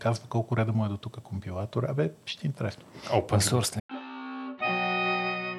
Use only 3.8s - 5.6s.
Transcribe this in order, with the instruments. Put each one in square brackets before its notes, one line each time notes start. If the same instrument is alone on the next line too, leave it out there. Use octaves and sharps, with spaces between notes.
[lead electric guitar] C4 D5
[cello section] B2 F#3 F#4 [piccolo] D#5 [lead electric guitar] F#5 G5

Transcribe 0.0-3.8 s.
Казва колко реда му е до тук компилатор. Абе, ще ти е интересно. Open source ли?